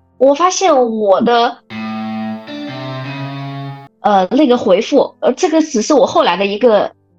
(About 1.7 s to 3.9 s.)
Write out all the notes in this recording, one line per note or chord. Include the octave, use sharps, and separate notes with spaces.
A2
D4
C3
C#3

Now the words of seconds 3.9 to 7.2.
呃，那个回复，呃，这个只是我后来的一个